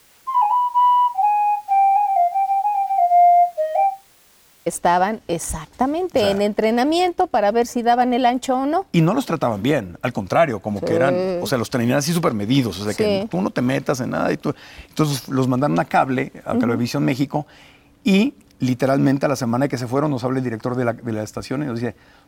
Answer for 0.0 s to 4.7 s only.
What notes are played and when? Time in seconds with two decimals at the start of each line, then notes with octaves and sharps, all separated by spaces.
0.27 C6
0.34 B5
0.42 G#5
0.50 B5
0.74 B5
1.15 G5
1.22 G#5
1.68 G5
1.96 G#5
2.06 G5
2.16 F5
2.32 G5
2.47 G5
2.63 G#5
2.74 G5
2.86 G5
2.98 F5
3.10 F5
3.58 D#5
3.75 G5